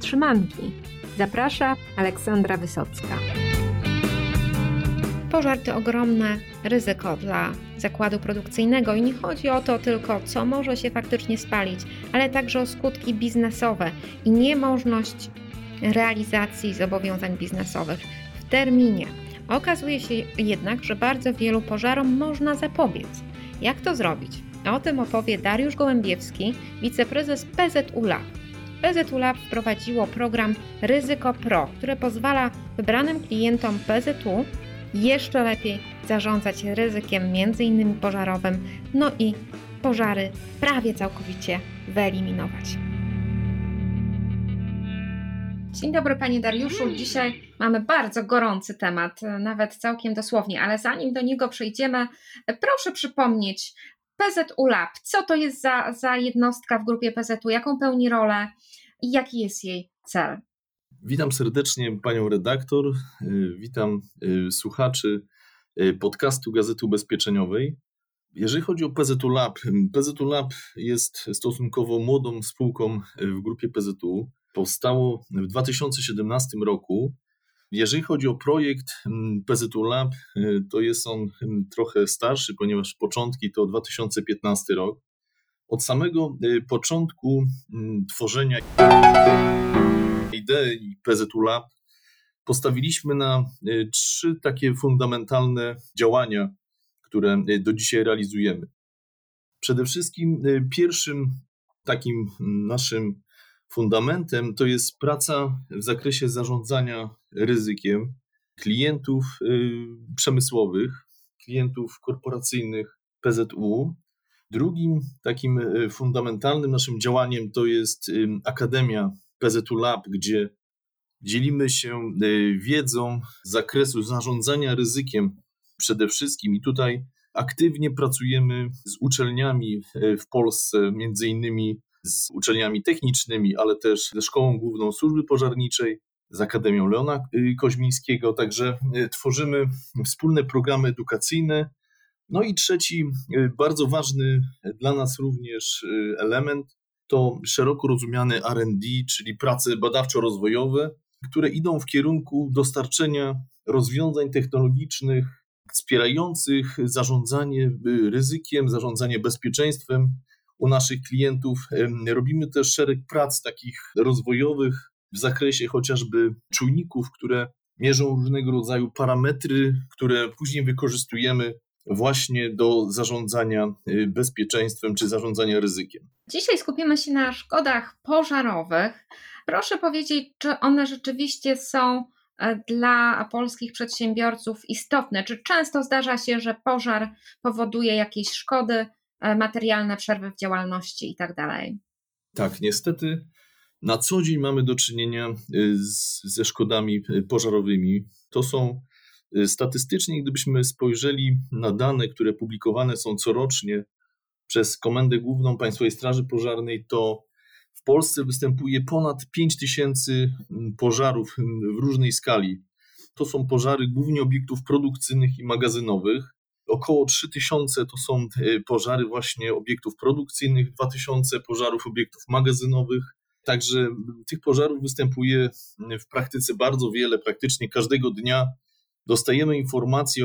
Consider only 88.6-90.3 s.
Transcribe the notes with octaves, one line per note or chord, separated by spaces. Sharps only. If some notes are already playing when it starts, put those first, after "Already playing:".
B2 F#3 E5 F#5
G5 A5
F#5 G#5
E5 F#5
B2 F#3
A2 E3 G3